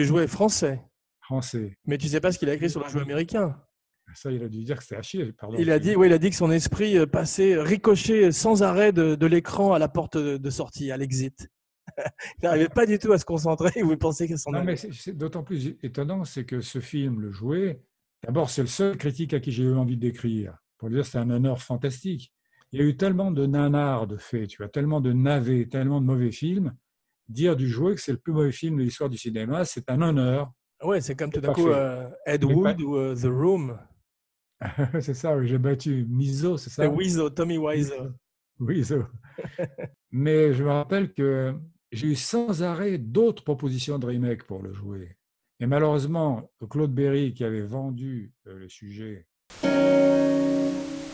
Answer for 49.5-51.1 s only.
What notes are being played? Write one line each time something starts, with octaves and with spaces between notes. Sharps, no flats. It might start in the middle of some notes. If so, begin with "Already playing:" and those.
D#3 F#3 C#4 D#4